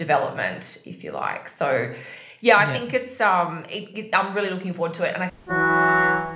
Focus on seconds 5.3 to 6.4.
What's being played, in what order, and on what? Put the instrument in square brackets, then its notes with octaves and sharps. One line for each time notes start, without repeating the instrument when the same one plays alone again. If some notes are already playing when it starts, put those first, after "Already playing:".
[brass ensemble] E3 F#3 [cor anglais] F#4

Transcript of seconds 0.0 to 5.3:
development, if you like. So, yeah, I Yeah. think it's um it, it- I'm really looking forward to it and I